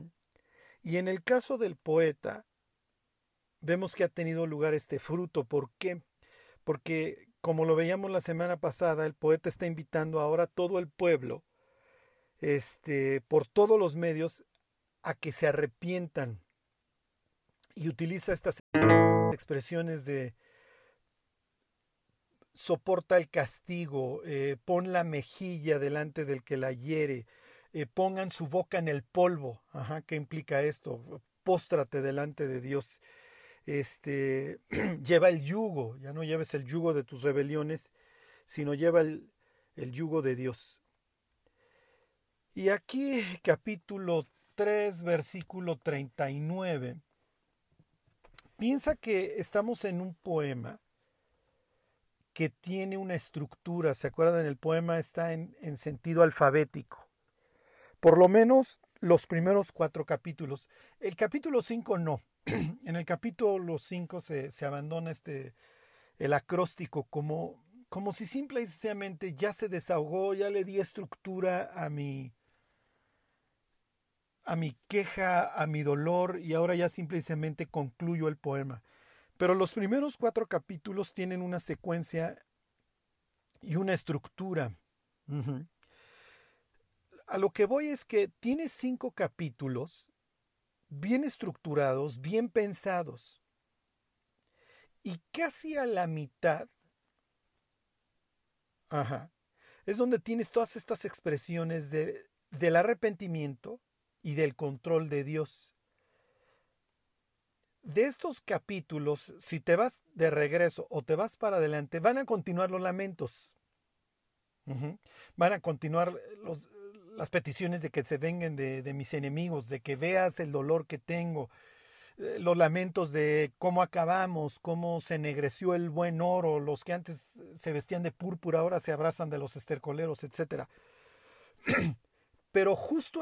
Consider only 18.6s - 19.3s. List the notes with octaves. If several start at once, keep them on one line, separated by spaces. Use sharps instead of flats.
D#3
A2
E3